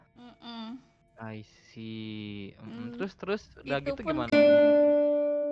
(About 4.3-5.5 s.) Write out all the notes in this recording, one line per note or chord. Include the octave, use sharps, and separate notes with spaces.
D4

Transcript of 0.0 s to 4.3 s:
Mm-mm. I see. Mm, Mm. Terus terus udah itu gitu pun gimana?